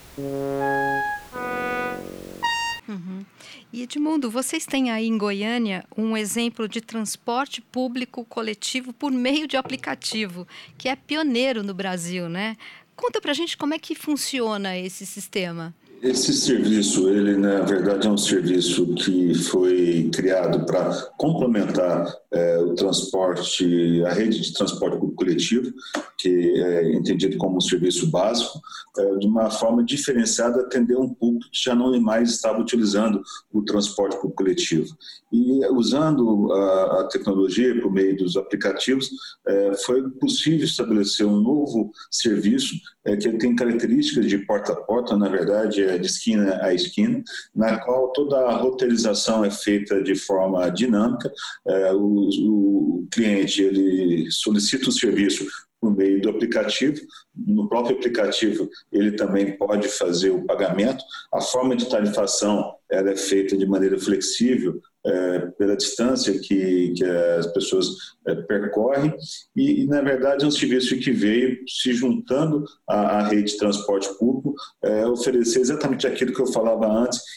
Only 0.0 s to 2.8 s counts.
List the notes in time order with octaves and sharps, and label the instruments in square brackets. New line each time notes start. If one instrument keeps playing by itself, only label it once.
[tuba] C#3
[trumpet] G#5
[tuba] F#1 [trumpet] B3
[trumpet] A#5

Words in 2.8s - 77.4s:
Uhum. E Edmundo, vocês têm aí em Goiânia um exemplo de transporte público coletivo por meio de aplicativo, que é pioneiro no Brasil, né? Conta pra gente como é que funciona esse sistema. Esse serviço, ele na verdade é um serviço que foi criado para complementar é, o transporte, a rede de transporte coletivo, que é entendido como um serviço básico, é, de uma forma diferenciada, atender um público que já não mais estava utilizando o transporte coletivo. E usando a, a tecnologia por meio dos aplicativos, é, foi possível estabelecer um novo serviço é, que tem características de porta a porta, na verdade, é de esquina a esquina, na qual toda a roteirização é feita de forma dinâmica. É, o, o cliente ele solicita o serviço por meio do aplicativo. No próprio aplicativo, ele também pode fazer o pagamento. A forma de tarifação ela é feita de maneira flexível é, pela distância que, que as pessoas é, percorrem e, e, na verdade, é um serviço que veio se juntando à, à rede de transporte público, é, oferecer exatamente aquilo que eu falava antes,